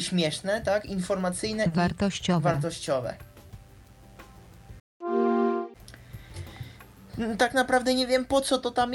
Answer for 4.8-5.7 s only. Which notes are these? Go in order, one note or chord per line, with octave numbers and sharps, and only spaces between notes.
A#3 F4 G4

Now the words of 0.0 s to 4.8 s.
śmieszne, tak? Informacyjne i Wartościowe. wartościowe.